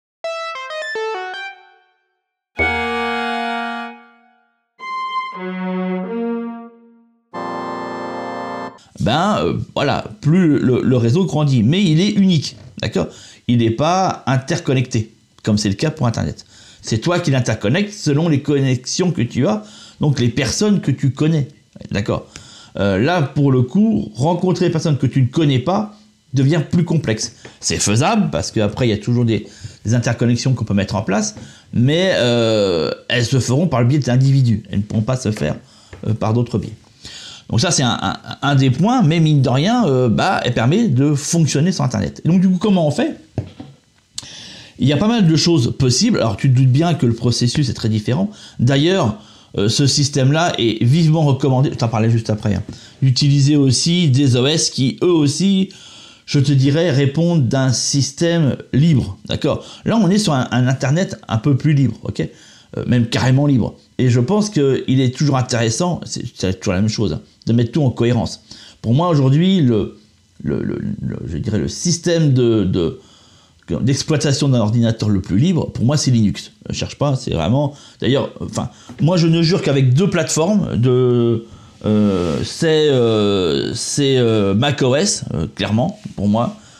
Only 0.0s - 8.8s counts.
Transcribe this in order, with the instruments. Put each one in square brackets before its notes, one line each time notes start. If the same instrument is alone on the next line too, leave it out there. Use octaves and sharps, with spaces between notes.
[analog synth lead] E5
C5
D#5
A6
A4
F#4
G5
[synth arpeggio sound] E2 [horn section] A#3 [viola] F#5 G#5 [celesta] C#7
[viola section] C6
F#3
A#3
[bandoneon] F2 A#2 F3 G3 A5 C6